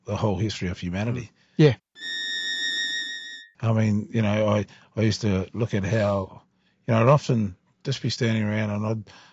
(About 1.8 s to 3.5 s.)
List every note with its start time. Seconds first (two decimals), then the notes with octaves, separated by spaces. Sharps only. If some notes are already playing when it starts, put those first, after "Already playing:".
1.99 A6 A#6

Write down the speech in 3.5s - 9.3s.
I mean, you know, I I used to look at how, you know, I'd often just be standing around and I'd